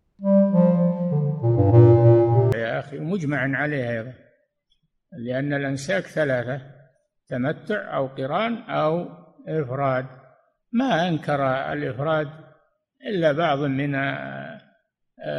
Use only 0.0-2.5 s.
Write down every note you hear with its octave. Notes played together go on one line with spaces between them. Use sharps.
G3
F3
D3
A#2
G2
A#2
A#2
C3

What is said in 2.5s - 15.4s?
يا أخي ومجمع عليه أيضا. لأن الأنساك ثلاثة تمتع أو قران أو إفراد. ما أنكر الإفراد إلا بعض من آه،